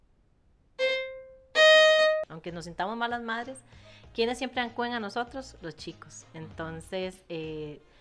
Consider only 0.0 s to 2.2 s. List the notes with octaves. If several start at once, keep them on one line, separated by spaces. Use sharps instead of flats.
C5
D#5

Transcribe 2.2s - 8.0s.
Aunque nos sintamos malas madres, ¿quiénes siempre acuden a nosotros? Los chicos. Entonces, eh,